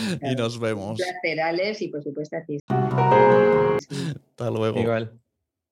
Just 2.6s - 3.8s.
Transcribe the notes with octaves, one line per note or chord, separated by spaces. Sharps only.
C2 F#4
C2
F#4 A#4
A#2 G#4 C5
F#3
D#2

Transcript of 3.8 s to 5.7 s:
sí. Hasta luego. Igual.